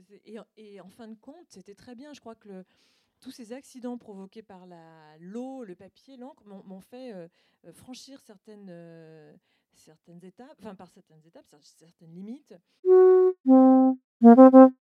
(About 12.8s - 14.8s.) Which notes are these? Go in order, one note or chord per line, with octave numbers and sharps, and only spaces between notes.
F#4
C4
A#3
C4
C4